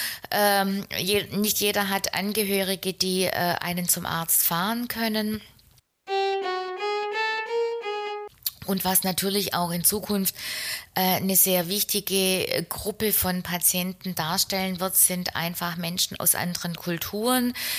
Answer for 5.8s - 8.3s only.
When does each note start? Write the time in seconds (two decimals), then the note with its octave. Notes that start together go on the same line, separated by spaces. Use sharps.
6.08 G4
6.44 F#4
6.78 G#4
7.13 A4
7.47 A#4
7.83 G#4